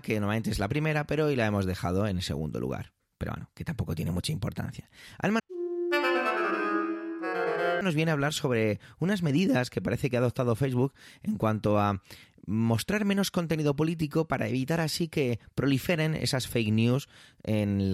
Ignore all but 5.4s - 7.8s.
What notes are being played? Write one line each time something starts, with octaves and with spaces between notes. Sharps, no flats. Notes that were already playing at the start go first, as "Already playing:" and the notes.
F#4
F4
D4
C4
B3
A3
G#3 F4
G3
E4
G#3
D#4
E4
F#3 A#4 C5
F3
E3 G#4
F3
F#4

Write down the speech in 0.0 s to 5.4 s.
que normalmente es la primera, pero hoy la hemos dejado en segundo lugar pero bueno, que tampoco tiene mucha importancia. Alma